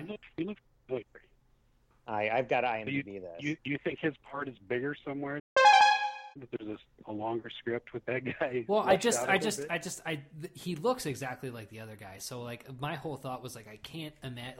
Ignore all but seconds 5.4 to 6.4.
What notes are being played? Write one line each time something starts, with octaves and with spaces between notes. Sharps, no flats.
C5
G#5
G5
G#5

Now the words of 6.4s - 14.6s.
That there's a, a longer script with that guy? Well, I just, I a I little just, bit? I just, I. Th- he looks exactly like the other guy. So like, my whole thought was like, I can't imagine.